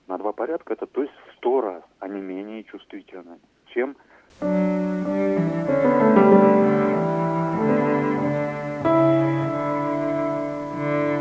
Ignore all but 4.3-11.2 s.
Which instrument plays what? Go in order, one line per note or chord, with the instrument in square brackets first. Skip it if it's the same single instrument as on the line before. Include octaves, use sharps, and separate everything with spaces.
[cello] F#3 [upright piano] D4
[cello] G3 [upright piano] D4
[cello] E3
[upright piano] D4
[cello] D3 [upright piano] C#4
[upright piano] B3
A3
G3
[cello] D3 [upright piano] G3
[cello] D3
E3
[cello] D3 [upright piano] A3
[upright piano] B3
A3
[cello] D3 [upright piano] D4
[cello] C#3 [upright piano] E4
[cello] D3
D3